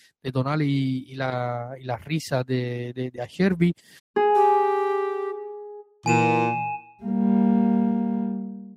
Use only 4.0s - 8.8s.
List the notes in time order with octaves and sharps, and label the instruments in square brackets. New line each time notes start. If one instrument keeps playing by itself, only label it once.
[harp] G#4
[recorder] G4
[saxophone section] A#2 [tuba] E3 [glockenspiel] G#5 D#7 E7
[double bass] G3 A#3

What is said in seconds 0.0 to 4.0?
de Tonali y, la, y las risas de, de, de.